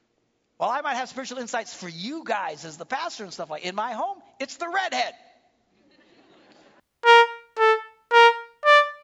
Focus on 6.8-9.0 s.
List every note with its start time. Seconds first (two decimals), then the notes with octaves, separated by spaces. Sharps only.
7.05 A#4
7.58 A4
8.12 A#4
8.65 D5